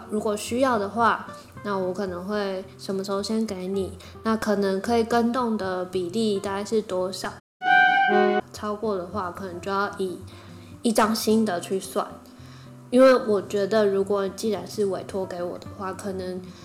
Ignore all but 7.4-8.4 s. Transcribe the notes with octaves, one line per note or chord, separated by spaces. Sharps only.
F#5 G5
G#3 F#4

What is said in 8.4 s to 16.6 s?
超过的话，可能就要以一张新的去算。因为我觉得，如果既然是委托给我的话，可能